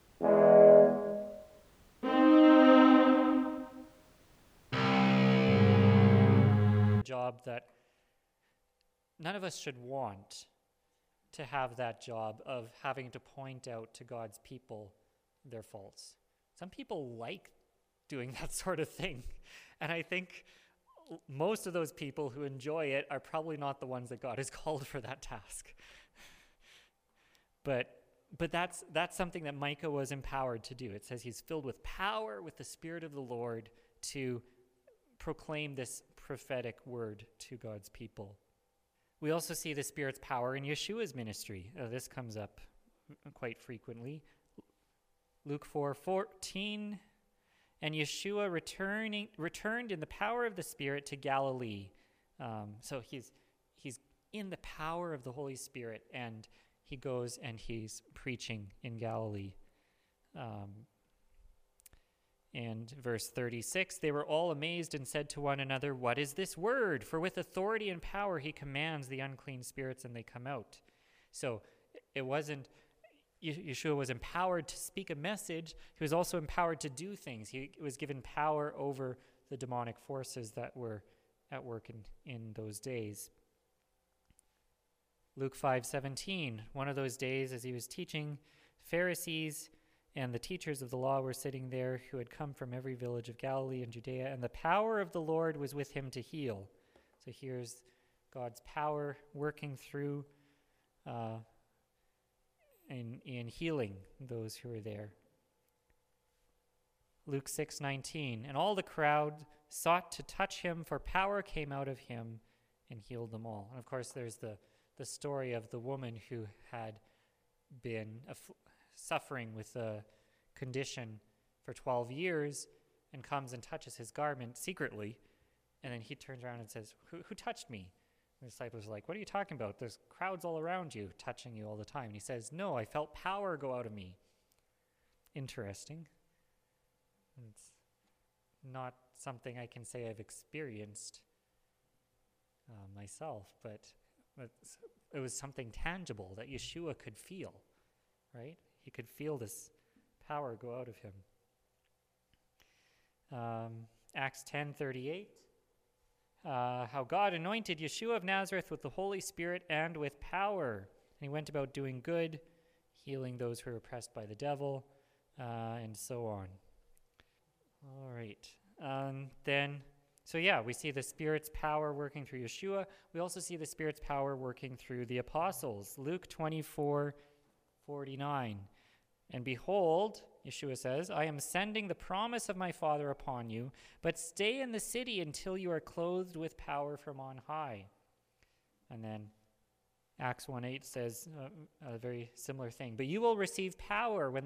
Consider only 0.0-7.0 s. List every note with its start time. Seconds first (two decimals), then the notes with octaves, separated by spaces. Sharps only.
0.21 E2 G#3
2.04 C4 D#4
4.73 C2
5.48 G#2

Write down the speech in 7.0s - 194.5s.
job that none of us should want to have that job of having to point out to God's people their faults. Some people like doing that sort of thing. And I think most of those people who enjoy it are probably not the ones that God has called for that task. but but that's that's something that Micah was empowered to do. It says he's filled with power with the spirit of the Lord to proclaim this prophetic word to God's people. We also see the Spirit's power in Yeshua's ministry. Uh, this comes up quite frequently. Luke 4 14. And Yeshua returning, returned in the power of the Spirit to Galilee. Um, so he's, he's in the power of the Holy Spirit, and he goes and he's preaching in Galilee. Um, and verse 36 they were all amazed and said to one another, What is this word? For with authority and power he commands the unclean spirits and they come out. So it wasn't, Yeshua was empowered to speak a message. He was also empowered to do things. He was given power over the demonic forces that were at work in, in those days. Luke 5:17 One of those days as he was teaching Pharisees and the teachers of the law were sitting there who had come from every village of Galilee and Judea, and the power of the Lord was with him to heal. So here's God's power working through uh, in, in healing those who were there. Luke 6:19 And all the crowd sought to touch him for power came out of him and healed them all. And of course there's the the story of the woman who had been suffering with a condition for 12 years and comes and touches his garment secretly. And then he turns around and says, Who, who touched me? The disciples are like, What are you talking about? There's crowds all around you touching you all the time. And he says, No, I felt power go out of me. Interesting. It's not something I can say I've experienced uh, myself, but it was something tangible that Yeshua could feel, right? He could feel this power go out of him. Um, Acts 10:38, uh, how God anointed Yeshua of Nazareth with the Holy Spirit and with power, and he went about doing good, healing those who were oppressed by the devil, uh, and so on. All right. Um, then, so yeah, we see the Spirit's power working through Yeshua. We also see the Spirit's power working through the apostles. Luke 24 49. And behold, Yeshua says, I am sending the promise of my Father upon you, but stay in the city until you are clothed with power from on high. And then Acts 1 8 says uh, a very similar thing. But you will receive power when